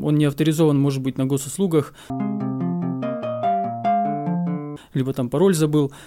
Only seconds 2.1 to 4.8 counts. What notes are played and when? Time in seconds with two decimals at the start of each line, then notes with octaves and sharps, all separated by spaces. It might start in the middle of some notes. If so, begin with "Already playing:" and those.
Already playing: C3 F5
2.20 G#3
2.40 C3
2.60 F3
2.82 C3
3.02 A#3 D#5
3.22 A#2 D#5
3.43 G3 F5
3.64 A#2
3.84 G#3 F5
4.05 D3
4.26 F3
4.47 D3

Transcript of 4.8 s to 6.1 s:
либо там пароль забыл,